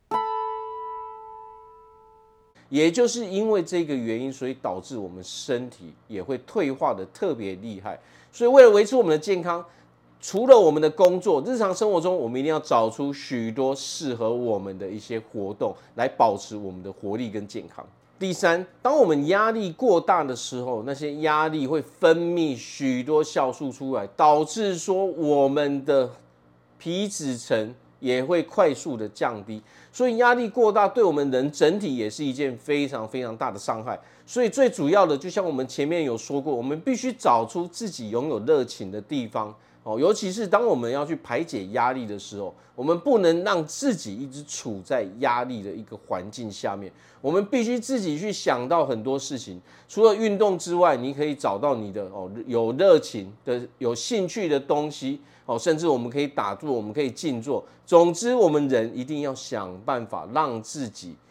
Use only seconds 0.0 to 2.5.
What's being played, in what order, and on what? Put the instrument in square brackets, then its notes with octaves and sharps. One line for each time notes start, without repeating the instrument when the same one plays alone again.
[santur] A4 B5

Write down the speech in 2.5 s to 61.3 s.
也就是因为这个原因，所以导致我们身体也会退化的特别厉害。所以，为了维持我们的健康，除了我们的工作，日常生活中，我们一定要找出许多适合我们的一些活动，来保持我们的活力跟健康。第三，当我们压力过大的时候，那些压力会分泌许多酵素出来，导致说我们的皮脂层也会快速的降低。所以压力过大，对我们人整体也是一件非常非常大的伤害。所以最主要的，就像我们前面有说过，我们必须找出自己拥有热情的地方。哦，尤其是当我们要去排解压力的时候，我们不能让自己一直处在压力的一个环境下面。我们必须自己去想到很多事情。除了运动之外，你可以找到你的哦有热情的、有兴趣的东西哦，甚至我们可以打坐，我们可以静坐。总之，我们人一定要想办法让自己